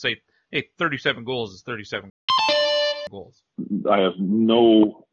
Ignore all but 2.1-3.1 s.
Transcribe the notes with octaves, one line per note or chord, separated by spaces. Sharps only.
C6
A5
D5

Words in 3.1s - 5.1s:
goals"? I have no